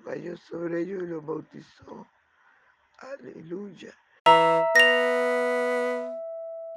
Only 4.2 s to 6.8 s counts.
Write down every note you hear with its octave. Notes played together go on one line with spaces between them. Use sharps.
E3 E5 A#5
B3 A#6 F7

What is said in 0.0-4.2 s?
cayó sobre ellos y los bautizó. Aleluya,